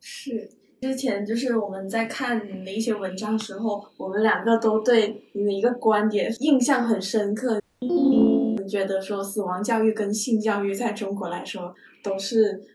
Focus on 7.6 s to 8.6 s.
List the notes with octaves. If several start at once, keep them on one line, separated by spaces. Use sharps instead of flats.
B3
F4
C#4
C4
A3